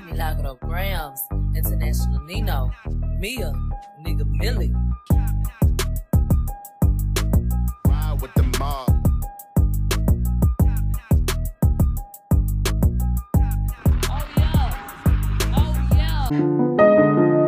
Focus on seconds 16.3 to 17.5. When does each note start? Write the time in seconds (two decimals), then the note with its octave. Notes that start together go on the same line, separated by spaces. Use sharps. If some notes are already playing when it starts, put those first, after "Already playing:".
Already playing: D3
16.39 F3
16.59 B3
16.78 G#3 D#5
16.97 D3
17.17 F3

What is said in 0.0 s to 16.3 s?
Milagro Gramz. International Nino. Mia. Nigga Millie.